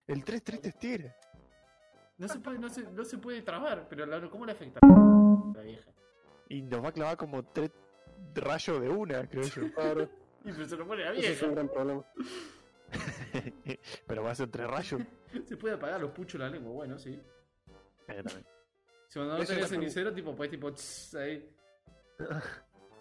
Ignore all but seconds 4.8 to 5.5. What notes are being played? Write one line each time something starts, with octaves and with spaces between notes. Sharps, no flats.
C#4
F#3
G#3